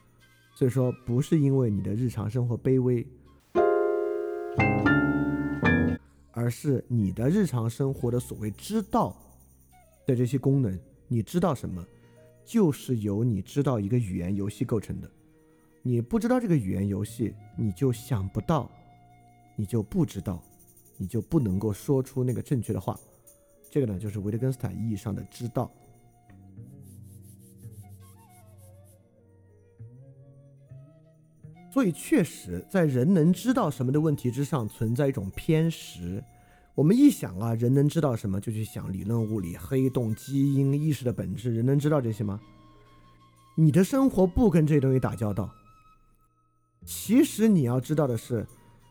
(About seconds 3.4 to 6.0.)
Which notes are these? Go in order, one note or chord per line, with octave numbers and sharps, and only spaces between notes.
F4 G4 G#4 C5 D#5 F5
C2 G#2 C#4 G5 C7 E7
D2 C#3 D4 F6 A6
F#1 E2 B3 G#6 A6 D7